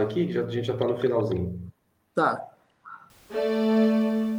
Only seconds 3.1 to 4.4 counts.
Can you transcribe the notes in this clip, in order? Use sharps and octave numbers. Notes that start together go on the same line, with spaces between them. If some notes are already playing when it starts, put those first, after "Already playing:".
A3 D5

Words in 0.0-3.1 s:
aqui, que já, a gente já está no finalzinho. Tá.